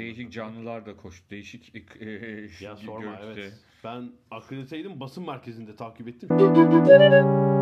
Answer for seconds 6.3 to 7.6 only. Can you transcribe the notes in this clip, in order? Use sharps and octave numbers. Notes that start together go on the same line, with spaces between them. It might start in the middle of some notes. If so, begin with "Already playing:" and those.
Already playing: E3 B3 D4
G4
E4
E4
C#3 G3 C#4 C#5
D5
C#5